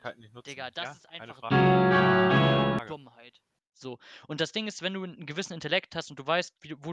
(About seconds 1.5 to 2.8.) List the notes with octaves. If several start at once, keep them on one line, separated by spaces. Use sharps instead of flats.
C#2 C#3 F#3 C#4
A2 F#3 C#4 G4
C#2 C#3 E3 A3 C#4